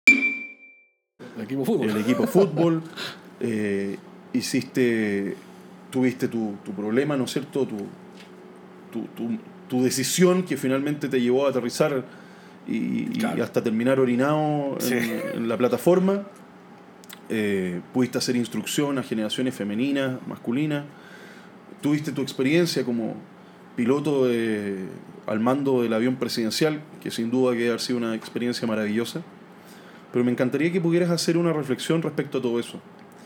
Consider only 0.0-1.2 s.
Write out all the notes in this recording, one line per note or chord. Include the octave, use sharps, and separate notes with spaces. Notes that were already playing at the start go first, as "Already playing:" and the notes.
D7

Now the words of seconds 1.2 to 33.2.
el equipo fútbol. el equipo fútbol, eh, hiciste, tuviste tu, tu problema, ¿no es cierto?, tu, tu, tu- decisión que finalmente te llevó a aterrizar y, hasta terminar orinado en la plataforma. Eh, pudiste hacer instrucción a generaciones femeninas, masculinas. Tuviste tu experiencia como piloto de- al mando del avión presidencial, que sin duda que haber sido una experiencia maravillosa. Pero me encantaría que pudieras hacer una reflexión respecto a todo eso.